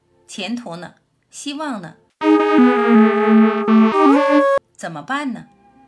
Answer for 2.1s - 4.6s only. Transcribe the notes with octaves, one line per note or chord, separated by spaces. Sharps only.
D#4 G#4
D#4
B3
A#3
A3
A3 G4
D#4 G4
C#4
D4 C#5